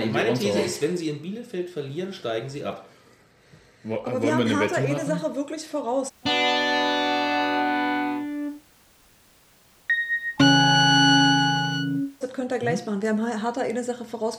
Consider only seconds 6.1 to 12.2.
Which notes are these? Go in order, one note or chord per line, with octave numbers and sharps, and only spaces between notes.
B2 B3 D4 F#5
A#6
C#3 E3 C#4 G#5 F#6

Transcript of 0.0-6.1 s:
Um Meine These ist, wenn sie in Bielefeld verlieren, steigen sie ab. Wo- Aber wir haben Wette eine machen? Sache wirklich voraus.